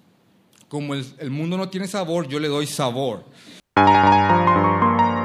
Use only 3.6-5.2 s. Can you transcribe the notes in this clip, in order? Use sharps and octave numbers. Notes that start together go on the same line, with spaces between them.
G2 G#5
A#5
G#5
G2 A#5
G#5
F3 A#5
C6
G2
C#6
A#3 C6
A#5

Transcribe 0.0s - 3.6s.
como el, mundo no tiene sabor, yo le doy sabor